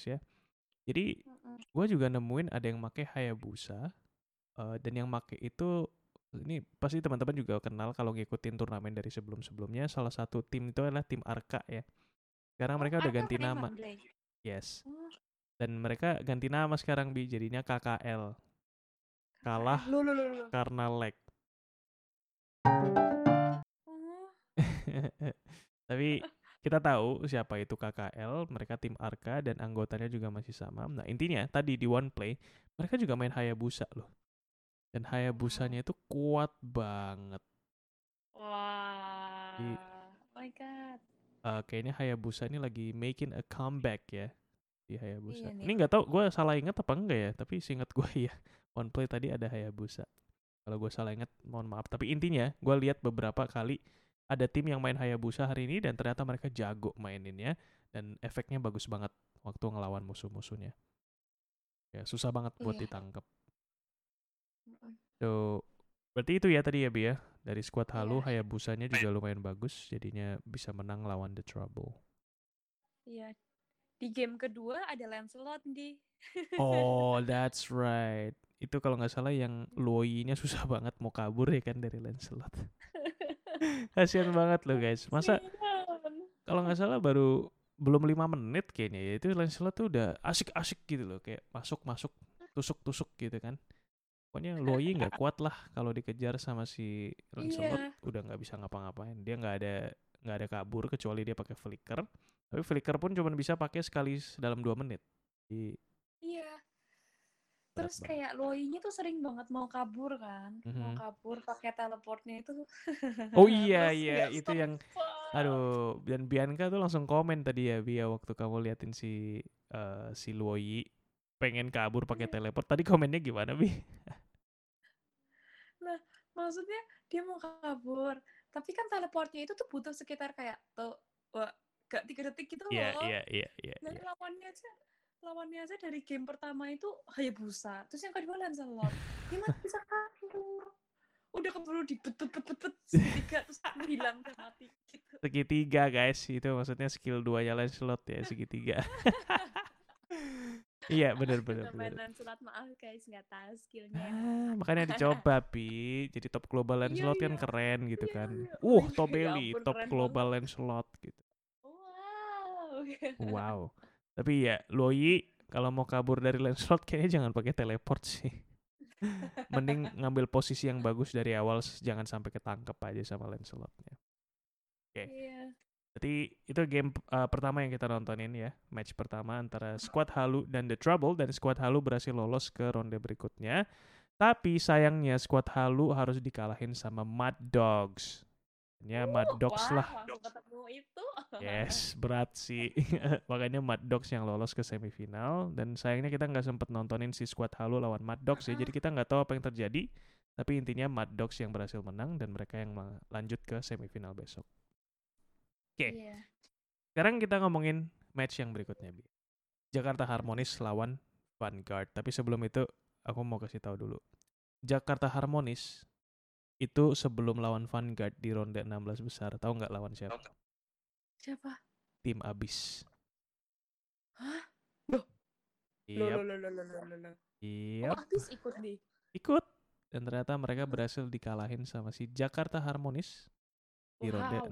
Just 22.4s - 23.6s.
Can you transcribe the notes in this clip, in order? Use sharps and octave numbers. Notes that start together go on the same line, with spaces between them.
C#3 G5 A#5
G3
D4 E5 G5
D4
D3 D5 F5